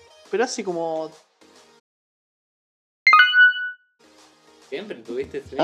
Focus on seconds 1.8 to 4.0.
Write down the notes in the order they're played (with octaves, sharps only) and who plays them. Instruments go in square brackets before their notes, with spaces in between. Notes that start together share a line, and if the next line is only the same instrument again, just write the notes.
[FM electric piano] C7
D#6
F#6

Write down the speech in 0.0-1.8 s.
pero hace como,